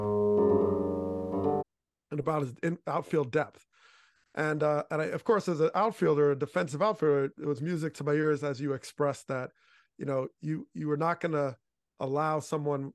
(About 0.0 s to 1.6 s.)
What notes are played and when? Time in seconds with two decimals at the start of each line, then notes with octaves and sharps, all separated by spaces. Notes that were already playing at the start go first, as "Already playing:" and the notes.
Already playing: G#2
0.37 F#2
0.49 G2
0.61 F#2
1.32 G2
1.44 D3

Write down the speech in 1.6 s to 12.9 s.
and about his in, outfield depth. And uh, and I, of course, as an outfielder, a defensive outfielder, it was music to my ears as you expressed that, you know, you you were not going to allow someone